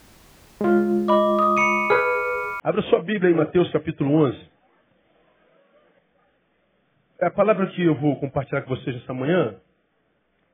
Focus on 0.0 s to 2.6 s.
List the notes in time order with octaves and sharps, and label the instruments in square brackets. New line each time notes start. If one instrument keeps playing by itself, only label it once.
[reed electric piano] G#3 F4
[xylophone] D#5 B5 [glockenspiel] D6
[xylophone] D#6
[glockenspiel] B5 C#7 D#7
[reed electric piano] G#4 B4 [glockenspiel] F6